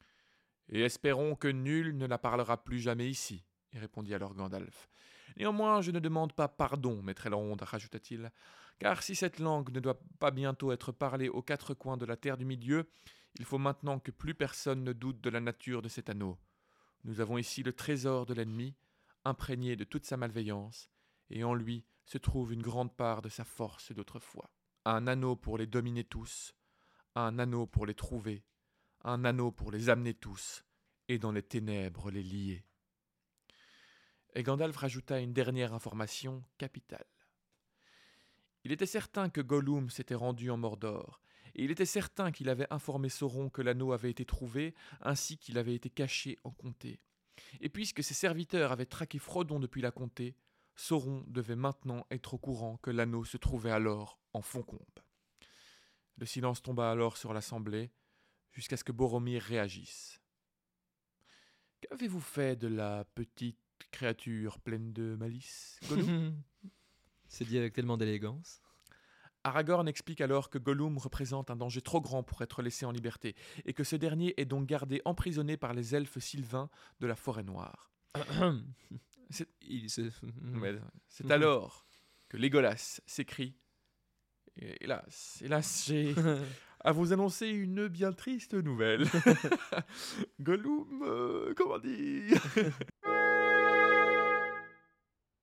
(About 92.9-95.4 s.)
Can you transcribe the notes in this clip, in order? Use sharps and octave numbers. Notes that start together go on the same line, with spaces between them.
A2 E3 G#4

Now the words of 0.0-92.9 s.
Et espérons que nul ne la parlera plus jamais ici, répondit alors Gandalf. Néanmoins, je ne demande pas pardon, maître Elrond, rajouta-t-il, car si cette langue ne doit pas bientôt être parlée aux quatre coins de la terre du milieu, il faut maintenant que plus personne ne doute de la nature de cet anneau. Nous avons ici le trésor de l'ennemi, imprégné de toute sa malveillance, et en lui se trouve une grande part de sa force d'autrefois. Un anneau pour les dominer tous, un anneau pour les trouver, un anneau pour les amener tous, et dans les ténèbres les lier. Et Gandalf rajouta une dernière information capitale. Il était certain que Gollum s'était rendu en Mordor, et il était certain qu'il avait informé Sauron que l'anneau avait été trouvé, ainsi qu'il avait été caché en comté. Et puisque ses serviteurs avaient traqué Frodon depuis la comté, Sauron devait maintenant être au courant que l'anneau se trouvait alors en Foncombe. Le silence tomba alors sur l'assemblée, jusqu'à ce que Boromir réagisse. Qu'avez-vous fait de la petite créature pleine de malice, Gollum C'est dit avec tellement d'élégance. Aragorn explique alors que Gollum représente un danger trop grand pour être laissé en liberté, et que ce dernier est donc gardé emprisonné par les elfes sylvains de la forêt noire. C'est- Il se- Mais C'est alors que Legolas s'écrie Hélas, hélas, j'ai à vous annoncer une bien triste nouvelle. Gollum, euh, comment dire,